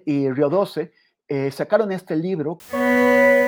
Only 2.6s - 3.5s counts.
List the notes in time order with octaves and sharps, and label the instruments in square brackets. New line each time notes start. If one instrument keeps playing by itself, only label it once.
[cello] B3 B4 [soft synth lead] C#5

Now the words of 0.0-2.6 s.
y Río 12 eh, sacaron este libro